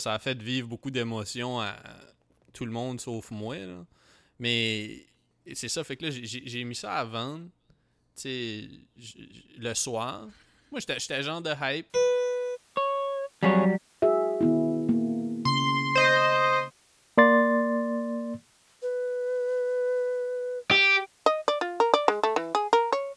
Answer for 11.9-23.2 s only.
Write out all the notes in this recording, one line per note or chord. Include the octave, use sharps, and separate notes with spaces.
B4
C#5
F2 F#3 G3 G#4 C#5
F#4 G#4 E5
D#3 B3 E4
A#3
C#3 C6
C5 D#5
A#3 D5 C6 A6
B4
G4
D#5
D5
F4
A#4
D5
G#3
A3
E3
G#4
A#4
C#5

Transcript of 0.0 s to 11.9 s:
Ça a fait vivre beaucoup d'émotions à tout le monde, sauf moi, là. Mais c'est ça, fait que là, j'ai- mis ça à vendre, le soir. Moi, j'étais j'étais genre de hype.